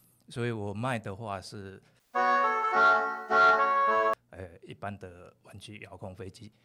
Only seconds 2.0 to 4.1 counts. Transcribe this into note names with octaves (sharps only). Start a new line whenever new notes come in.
B3 F#4 C#5
A4
A4
A3 C#4 F#4
A3 C#4 F#4
C#5
A3 E4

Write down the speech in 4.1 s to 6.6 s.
呃一般的玩具遥控飞机。